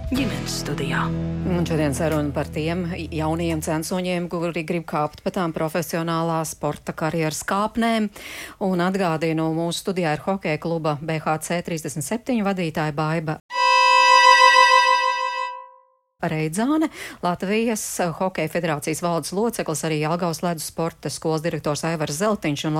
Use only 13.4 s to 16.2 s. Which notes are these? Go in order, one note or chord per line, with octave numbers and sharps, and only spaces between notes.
C5 B5